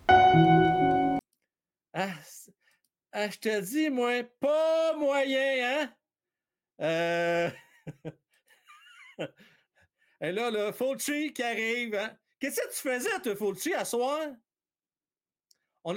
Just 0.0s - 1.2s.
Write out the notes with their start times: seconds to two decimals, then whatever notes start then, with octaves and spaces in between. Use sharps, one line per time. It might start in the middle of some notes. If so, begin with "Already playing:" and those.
0.09 F#4 F#5
0.33 E3
0.57 F#4
0.81 C#4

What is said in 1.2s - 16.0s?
Ah, ah, je te dis, moi, pas moyen, hein? Euh... Et là, le Fulci qui arrive, hein? Qu'est-ce que tu faisais, toi, Fulci, à soir? On